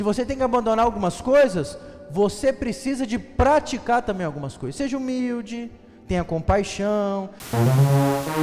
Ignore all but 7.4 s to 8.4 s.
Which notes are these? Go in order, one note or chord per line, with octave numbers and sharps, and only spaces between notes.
A#2
C3
C#3
C#3
D#3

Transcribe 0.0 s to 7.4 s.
você tem que abandonar algumas coisas, você precisa de praticar também algumas coisas. Seja humilde, tenha compaixão,